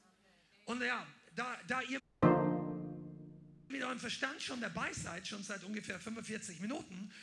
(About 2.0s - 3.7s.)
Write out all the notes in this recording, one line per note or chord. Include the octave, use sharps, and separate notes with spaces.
D3 F3 A#3 D#4 C5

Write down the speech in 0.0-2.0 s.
Und ja, da, da ihr